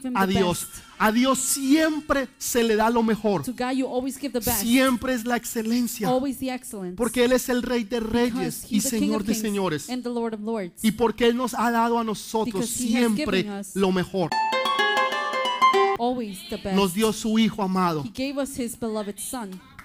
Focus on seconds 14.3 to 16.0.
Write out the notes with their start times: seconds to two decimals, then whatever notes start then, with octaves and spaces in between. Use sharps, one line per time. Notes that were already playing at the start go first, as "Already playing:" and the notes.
14.32 A5
14.52 C5
14.65 C#6
14.79 G#4
14.97 C5
15.12 D5
15.33 C5
15.45 B5
15.62 C6
15.73 G4